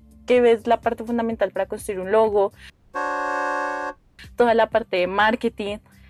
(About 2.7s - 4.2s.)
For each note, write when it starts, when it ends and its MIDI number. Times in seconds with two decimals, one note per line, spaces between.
2.95 3.89 62
2.95 3.89 66
2.95 3.89 72
2.95 3.89 73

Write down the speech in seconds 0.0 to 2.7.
qué es la parte fundamental para construir un logo,